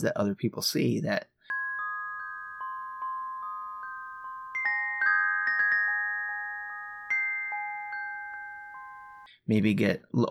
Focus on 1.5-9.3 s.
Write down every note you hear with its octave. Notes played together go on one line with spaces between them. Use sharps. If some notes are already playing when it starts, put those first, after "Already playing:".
Already playing: C6 G#6
D#6
G6
C6
C6
D#6
G6
C6
C7
G#5 A#6
G6
D#6 G#6
G6 A#6
G#6
A#6
G#5
G#5
D#6
G6 C7
G#5
G6
G6
C6